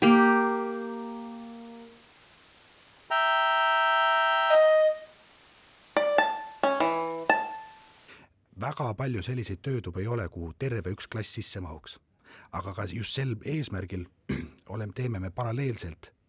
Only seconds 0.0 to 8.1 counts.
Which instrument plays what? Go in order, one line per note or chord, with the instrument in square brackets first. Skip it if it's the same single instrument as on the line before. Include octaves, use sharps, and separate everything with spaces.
[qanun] A#3 G4
[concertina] E5 G5 A#5
[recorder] D#5
[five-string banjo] D5
A5
C#4
E3
A5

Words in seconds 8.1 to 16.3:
väga palju selliseid töötuba ei ole, kuhu terve üks klass sisse mahuks. aga ka just sel eesmärgil oleme, teeme me paralleelselt